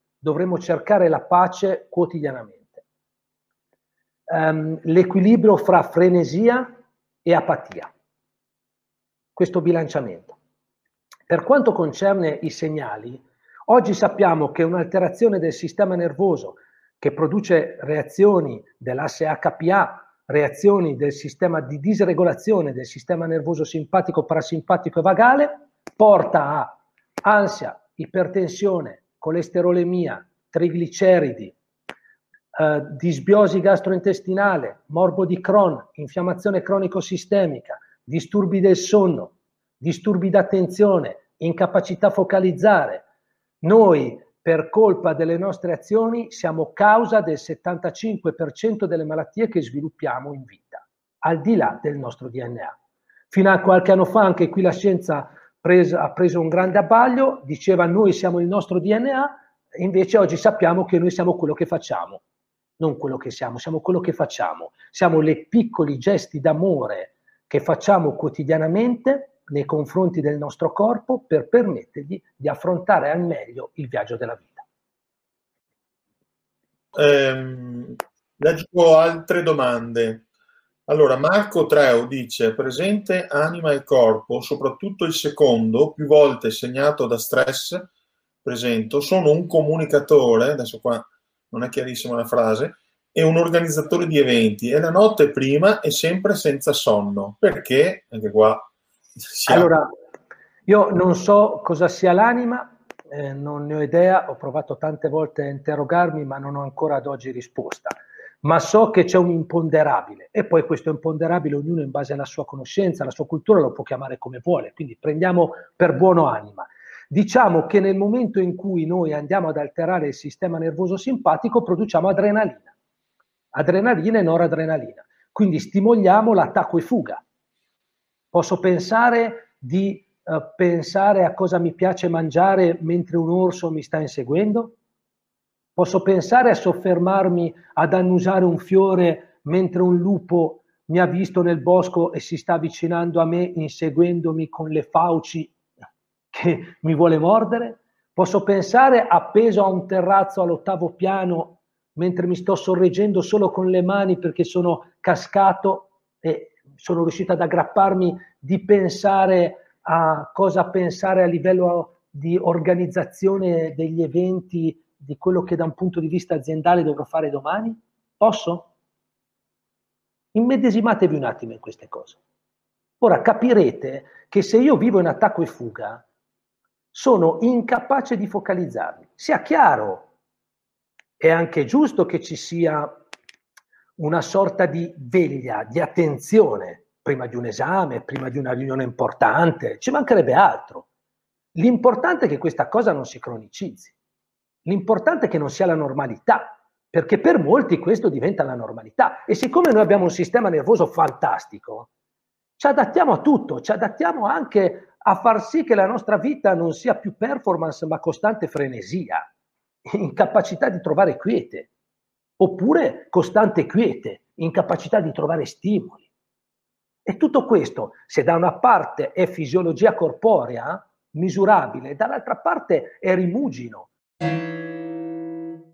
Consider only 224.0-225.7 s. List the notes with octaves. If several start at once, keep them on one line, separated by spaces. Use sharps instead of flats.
E3 D#4 E4 C#5 F5